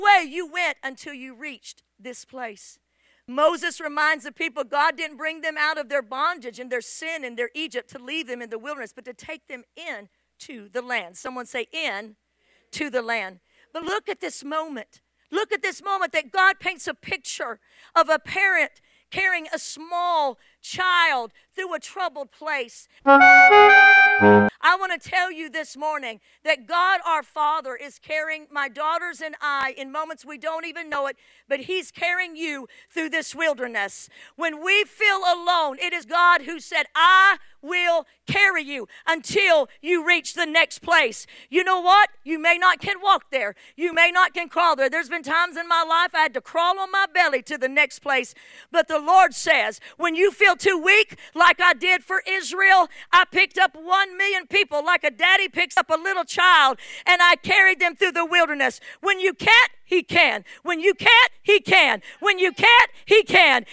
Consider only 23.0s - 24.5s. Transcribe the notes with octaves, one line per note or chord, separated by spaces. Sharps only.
C#4
F#5
G#4
G5
G#2